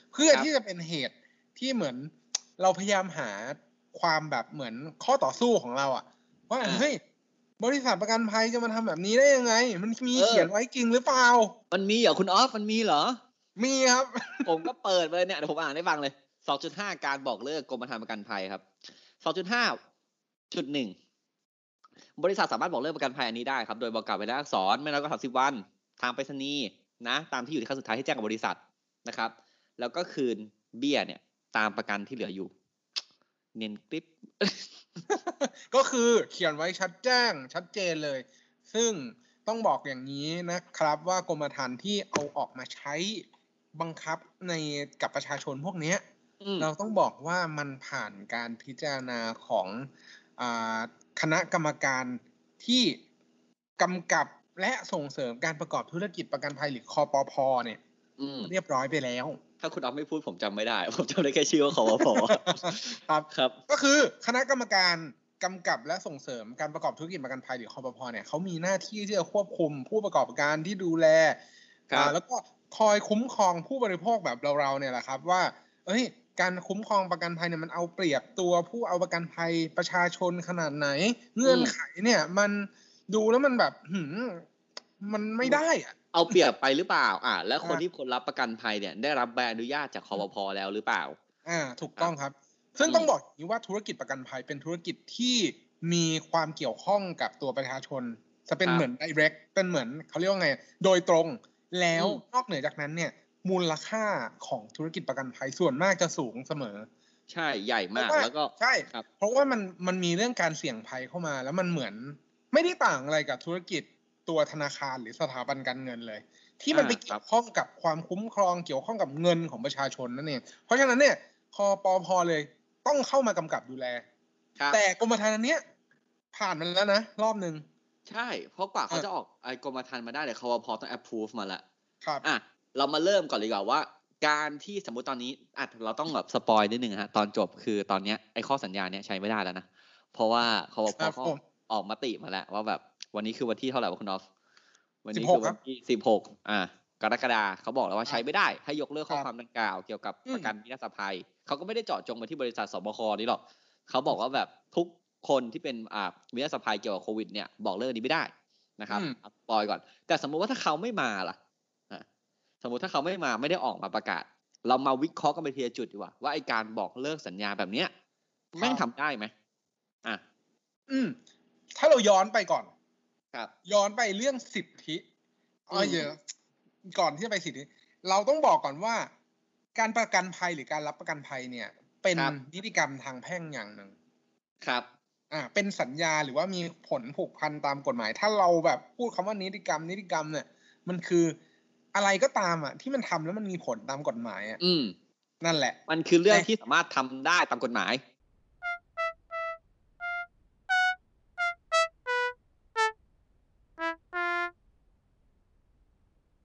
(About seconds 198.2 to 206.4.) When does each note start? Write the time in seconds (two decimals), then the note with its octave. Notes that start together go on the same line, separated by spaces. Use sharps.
198.63 F5
198.98 E5
199.32 E5
200.02 F5
200.70 F#5
201.39 F5
201.73 E5
202.07 B4
202.76 A4
203.80 E4
204.14 F4